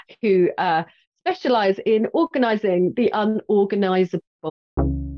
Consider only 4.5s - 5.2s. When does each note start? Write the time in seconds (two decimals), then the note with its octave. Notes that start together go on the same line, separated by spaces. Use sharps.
4.77 C#2 C#3 E3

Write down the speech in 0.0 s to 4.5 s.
who uh, specialize in organizing the unorganizable